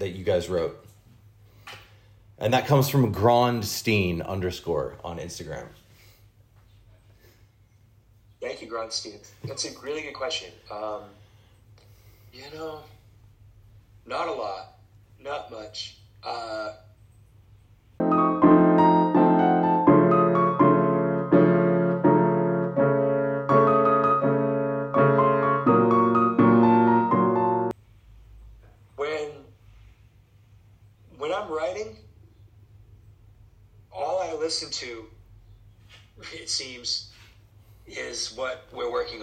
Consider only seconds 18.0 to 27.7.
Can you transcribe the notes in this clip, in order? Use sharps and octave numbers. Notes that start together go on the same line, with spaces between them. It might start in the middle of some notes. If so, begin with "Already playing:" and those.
Already playing: F3 A3 C4 D#4
D#6
C#6
F3 A3 C4 D#4 C6
A#5
F3 A3 C4 D#4 A5
F#5
A5
C#3 F3 A3 C#4 C6
D#6
C#6
C#3 F3 A3 C#4 C6
C#3 F3 A3 C#4
C#3 F3 A3 C#4 A#5
C#3 A3 C#4
C#3 A3 C#4 C#6
D#6
D#6
D#6
C#3 A3 C#4
C#3 A3 C#4 C#6
C6
C#6
A#2 F#3 A#3 D#6
C#6
D#6
A#2 F#3 A#3 C#6
A5
A#5
A#2 F#3 A#3 C6
A5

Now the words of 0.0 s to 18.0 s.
that you guys wrote? And that comes from Grandstein underscore on Instagram. Thank you, Grunstein. That's a really good question. Um, you know, not a lot, not much. Uh,